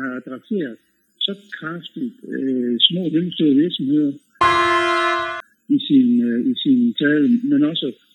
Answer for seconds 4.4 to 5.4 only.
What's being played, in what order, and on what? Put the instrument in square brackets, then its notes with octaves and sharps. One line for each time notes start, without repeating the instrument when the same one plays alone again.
[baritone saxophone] F4 [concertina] E5 [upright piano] C6 [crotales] D6 F#6 G#6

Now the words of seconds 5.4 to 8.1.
i sin, øh, i sin tale, men også